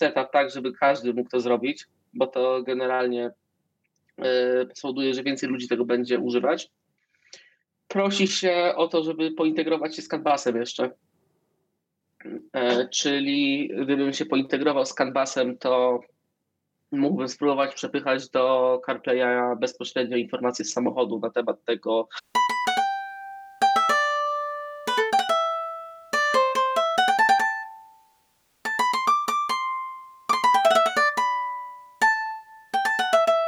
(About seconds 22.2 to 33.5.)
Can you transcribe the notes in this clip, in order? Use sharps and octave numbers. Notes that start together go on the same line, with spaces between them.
B5
B5
F#5
G5
G5
E5
D5
B4
A4
G5
F#5
E5
D5
C5
C5
E5
F#5
G5
A5
G5
A5
A5
B5
C6
D6
D6
C6
D6
C6
B5
G5
E5
F#5
E5
F#5
D5
B5
A5
G5
A5
F#5
E5
E5